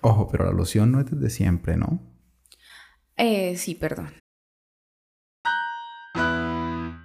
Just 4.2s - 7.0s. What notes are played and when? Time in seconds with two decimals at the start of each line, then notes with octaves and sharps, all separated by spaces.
5.45 A#5 F#6 G6
6.15 E2 B3 E4 F#6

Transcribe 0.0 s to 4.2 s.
Ojo, pero la loción no es desde siempre, ¿no? Eh, sí, perdón.